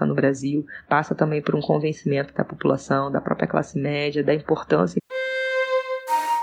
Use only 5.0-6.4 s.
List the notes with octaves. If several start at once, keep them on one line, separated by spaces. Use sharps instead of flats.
C5
A#5